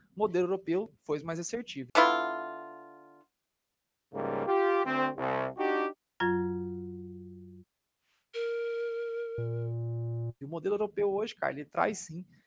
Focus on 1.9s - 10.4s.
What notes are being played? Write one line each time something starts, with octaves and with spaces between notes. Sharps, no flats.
D3 B3 E4 F4
C#2 G#2 C#3 G3 A#3
F4 G4
D2 C4
C2
D4 D#4 F#4 G4
F#2 F#3 F4 G#6
A#4
A#2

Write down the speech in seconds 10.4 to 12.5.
E o modelo europeu hoje, cara, ele traz sim